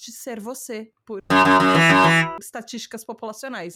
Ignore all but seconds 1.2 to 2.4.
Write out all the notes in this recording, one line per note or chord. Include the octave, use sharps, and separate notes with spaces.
F#2
F#2
F#2
E3
F#2
E3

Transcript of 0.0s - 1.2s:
de ser você, por